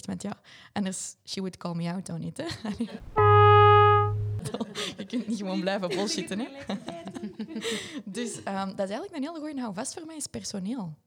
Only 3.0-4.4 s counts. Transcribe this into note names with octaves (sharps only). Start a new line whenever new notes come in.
G#2 G#4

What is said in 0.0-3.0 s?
Want ja, anders, she would call me out on it. Hè?